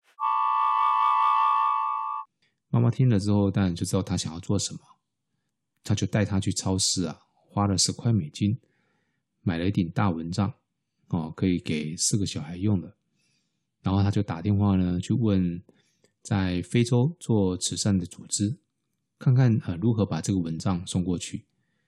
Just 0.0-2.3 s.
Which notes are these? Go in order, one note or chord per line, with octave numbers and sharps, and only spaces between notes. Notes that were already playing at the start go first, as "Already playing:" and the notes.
A5 B5 C#6 D6